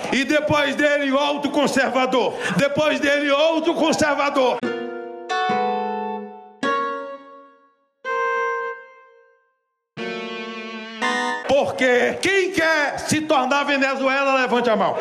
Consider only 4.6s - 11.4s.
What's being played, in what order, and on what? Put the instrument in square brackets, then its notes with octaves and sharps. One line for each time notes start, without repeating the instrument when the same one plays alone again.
[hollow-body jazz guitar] B3 F4 A#4
[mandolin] F#4 A4 F#5
[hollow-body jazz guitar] G#3 B4
[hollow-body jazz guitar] C#4 A#4 [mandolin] C#5
[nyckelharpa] A#4 C5
[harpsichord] A#2 F#3 [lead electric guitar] A3
[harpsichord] G#3 D#4 [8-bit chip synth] B3 [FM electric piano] A#5 C6 A6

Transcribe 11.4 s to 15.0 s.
Porque quem quer se tornar Venezuela, levante a mão.